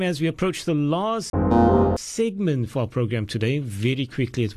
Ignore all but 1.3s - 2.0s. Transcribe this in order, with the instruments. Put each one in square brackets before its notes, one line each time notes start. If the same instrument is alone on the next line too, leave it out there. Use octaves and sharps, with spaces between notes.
[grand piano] G1 F2 D#3 G#3 C4
[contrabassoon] A#2
C3